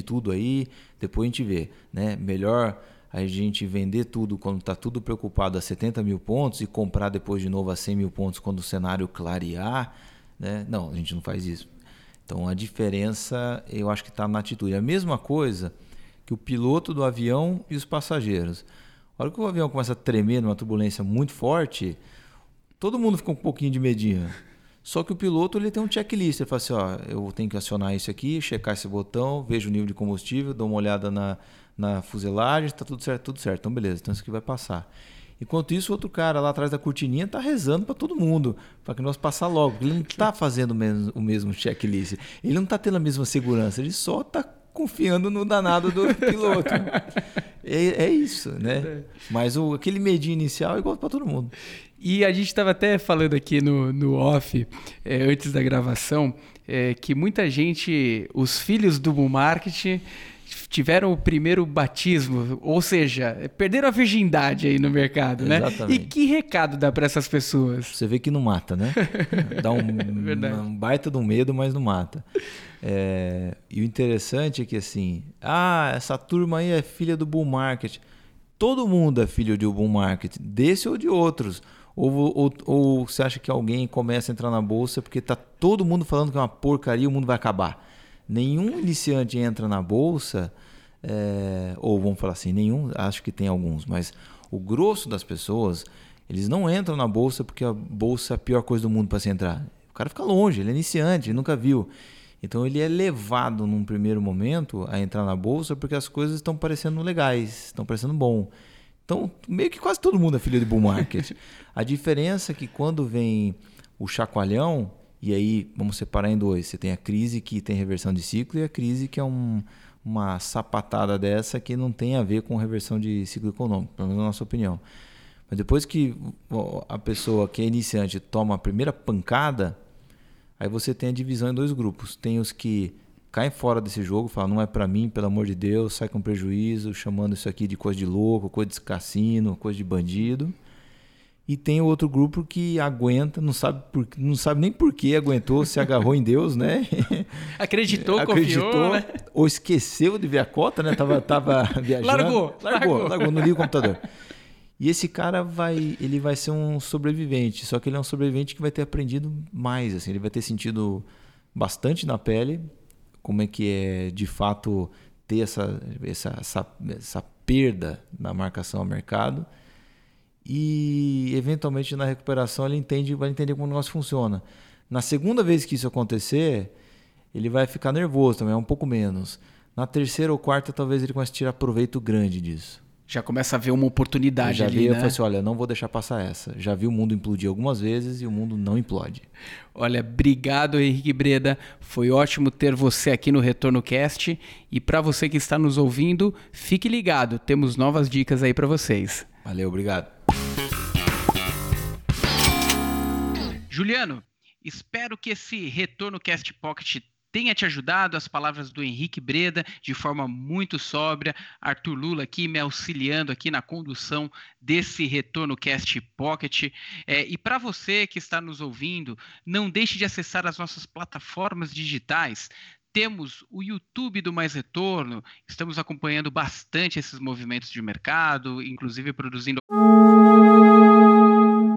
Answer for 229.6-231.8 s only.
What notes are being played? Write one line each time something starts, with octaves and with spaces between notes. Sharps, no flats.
A3 G#4